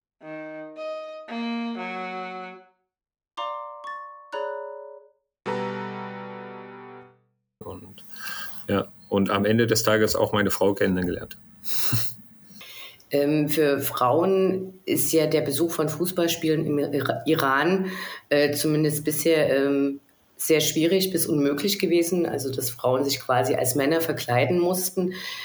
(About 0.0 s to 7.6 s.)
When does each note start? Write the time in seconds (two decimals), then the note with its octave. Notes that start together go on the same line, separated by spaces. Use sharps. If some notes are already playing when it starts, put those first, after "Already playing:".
0.22 D#3
0.77 D#5
1.29 A#3
1.78 F#3
3.37 D5 F5 A#5 C6 D6
3.84 C#6 A6
4.33 G#4 C#5 D5 A#5 B5 F#6
5.46 B2 G3 A4 B4 A#5